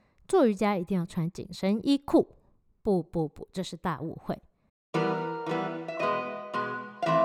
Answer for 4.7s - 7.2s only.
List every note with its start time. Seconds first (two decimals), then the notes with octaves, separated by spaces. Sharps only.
4.94 E3 G3 B3 A#4
5.46 E3 G3 B3
5.88 E5
5.99 B2 G#3 B3 D#5
6.54 B2 G#3 B3
7.02 F5
7.06 E3 A3 C4 E5